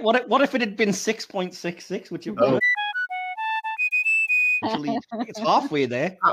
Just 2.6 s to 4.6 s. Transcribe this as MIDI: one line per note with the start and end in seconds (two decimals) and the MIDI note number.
2.61 2.74 95
2.76 2.94 80
2.94 3.05 90
3.10 3.35 78
3.37 3.59 81
3.64 3.77 81
3.78 3.87 99
3.92 4.04 99
4.05 4.25 100
4.29 4.56 99